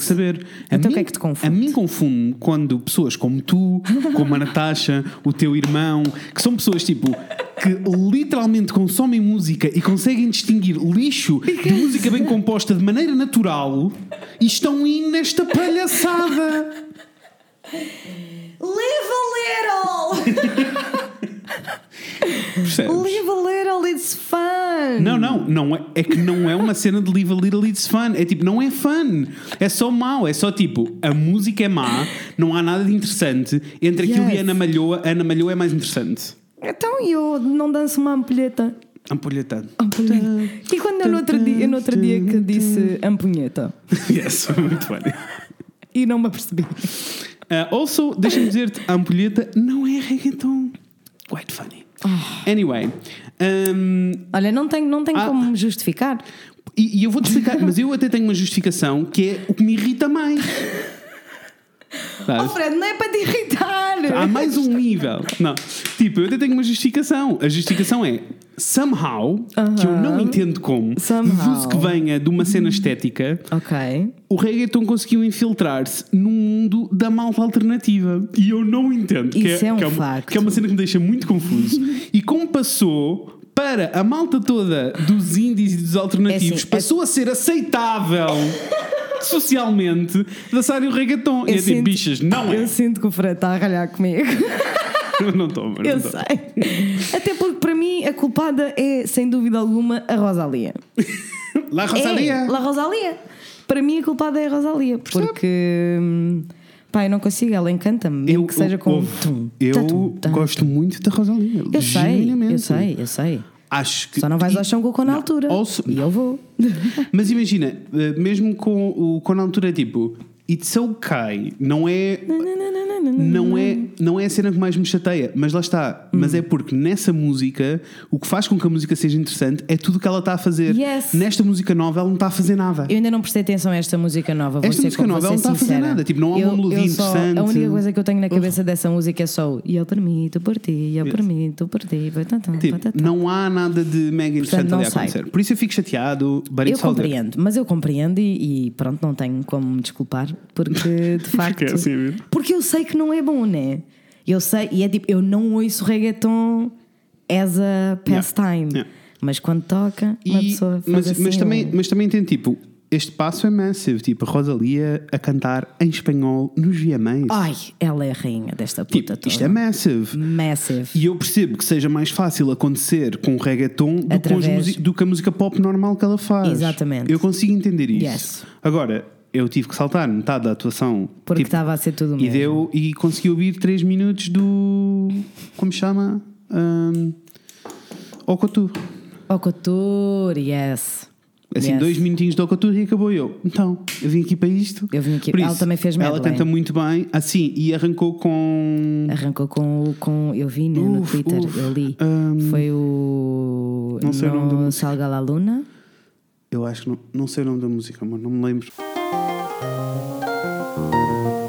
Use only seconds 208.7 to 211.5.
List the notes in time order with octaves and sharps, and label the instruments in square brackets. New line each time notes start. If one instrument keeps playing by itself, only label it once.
[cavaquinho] D#4 [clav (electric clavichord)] G4
[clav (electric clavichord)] D#4 [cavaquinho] F4
[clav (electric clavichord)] F3 [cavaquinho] G4
[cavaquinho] F4 [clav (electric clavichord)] A#4
[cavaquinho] G4
[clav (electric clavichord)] A#4
[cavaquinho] G#4
[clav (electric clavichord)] C3 [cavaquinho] D#5
[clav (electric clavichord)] C4
C#3
C#4
[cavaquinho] G5
[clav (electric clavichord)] A#4 [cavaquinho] F5
[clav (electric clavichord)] F3
C4
D#2
[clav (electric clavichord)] A#2 [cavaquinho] A#5
[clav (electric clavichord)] A#2
A#3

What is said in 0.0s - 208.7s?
que saber. A Então o mim, que é que te confunde? A mim confunde quando pessoas como tu, como a Natasha, o teu irmão, que são pessoas tipo que literalmente consomem música e conseguem distinguir lixo de música bem composta de maneira natural e estão aí nesta palhaçada. Live a little! Percebes? Live a little, it's fun! Não, não, não é, é que não é uma cena de Live a Little It's Fun. É tipo, não é fun. É só mau. É só tipo, a música é má, não há nada de interessante. Entre aquilo Yes. e Ana Malhoa, Ana Malhoa é mais interessante. Então eu não danço uma ampulheta. Ampulheta. Ampulheta. E quando eu no outro dia, no outro dia que disse ampunheta yes, muito funny. e não me apercebi. Uh, also, deixa-me dizer-te, a ampulheta não é reggaeton. Quite funny. Anyway, um, Olha, não tenho, não tenho Ah. como justificar. e, e eu vou-te explicar, mas eu até tenho uma justificação que é o que me irrita mais. Oh, Sabes? Fred, não é para te irritar! Há mais um nível. Não. Tipo, eu até tenho uma justificação. A justificação é somehow, que eu não entendo como, Somehow. que venha de uma cena estética, Ok. o reggaeton conseguiu infiltrar-se num mundo da malta alternativa. E eu não entendo. que Isso é um que uma, facto. Que é uma cena que me deixa muito confuso. e como passou para a malta toda dos indies e dos alternativos, É assim, é- passou a ser aceitável socialmente dançarem o reggaeton. E Eu é tipo, bichas, não é. Eu sinto que o Fred está a ralhar comigo. Eu não estou, Eu sei. Até porque para mim a culpada é, sem dúvida alguma, a Rosalia. Lá, Rosalia. É, La Rosalia. Para mim a culpada é a Rosalia. Porque. hum, Pá, eu não consigo, ela encanta-me. Mesmo que seja com. ouve, tum, eu tatum, tum. gosto muito da Rosalia. Eu sei, eu sei, eu sei. Acho que. Só não vais ao chão com o Con à não, altura. also- E eu vou. Mas imagina, eh, mesmo com o com a altura, tipo, it's okay, não é. Não é, não é a cena que mais me chateia, mas lá está. Mas é porque nessa música, o que faz com que a música seja interessante é tudo o que ela está a fazer. Yes. Nesta música nova, ela não está a fazer nada. Eu ainda não prestei atenção a esta música nova. Vou Esta música nova, ela não está a fazer nada, tipo, não há uma Eu- melodia eu só- interessante. A única coisa que eu tenho na cabeça dessa música é só e eu permito por ti, eu Yes. permito por ti. tá, tá, Tipo, tá, tá. não há nada de mega interessante não ali a acontecer. Por isso eu fico chateado. Eu compreendo, mas eu compreendo e, e pronto, não tenho como me desculpar, porque de facto. é assim porque eu sei que não é bom, né? Eu sei, e é tipo, eu não ouço reggaeton as a pastime, Yeah. mas quando toca, uma E- pessoa faz mas, assim. mas, também, mas também tem tipo, este passo é massive. Tipo, a Rosalia a cantar em espanhol nos VMAs. Ai, ela é a rainha desta puta tipo, toda. isto é massive. Massive. E eu percebo que seja mais fácil acontecer com o reggaeton do, Através- do que a música pop normal que ela faz. Exatamente. Eu consigo entender isso. Yes. Agora, eu tive que saltar metade da atuação. Porque tipo, estava a ser tudo e mesmo. deu e consegui ouvir 3 minutos do. Como se chama? Um, Ocotu. Au couture, yes. Assim, Yes. dois minutinhos de Ocotu e acabou eu. Então, eu vim aqui para isto. Eu vim aqui- Por ela isso, também fez Ela medley. canta muito bem. Assim, e arrancou com. Arrancou com, com eu vi né, no Uf, Twitter, uf. eu li. Um, Foi o. não sei o nome no música. Salga la Luna. Eu acho que não, não sei o nome da música, amor, não me lembro.